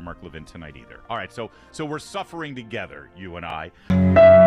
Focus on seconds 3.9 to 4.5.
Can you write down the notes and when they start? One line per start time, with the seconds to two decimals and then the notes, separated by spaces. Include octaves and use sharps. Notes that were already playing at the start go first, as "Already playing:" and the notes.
Already playing: F#2 C#3 F#3
4.16 E5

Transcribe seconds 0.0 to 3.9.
Mark Levin tonight either. All right, so so we're suffering together, you and I,